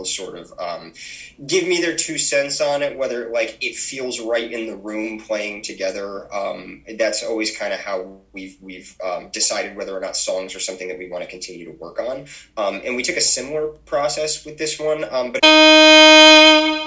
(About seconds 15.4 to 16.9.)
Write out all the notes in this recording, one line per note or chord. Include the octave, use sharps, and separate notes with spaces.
D#4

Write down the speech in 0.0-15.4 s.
sort of um, give me their two cents on it, whether like it feels right in the room playing together. Um, that's always kind of how we've we've um, decided whether or not songs are something that we want to continue to work on. Um, and we took a similar process with this one, but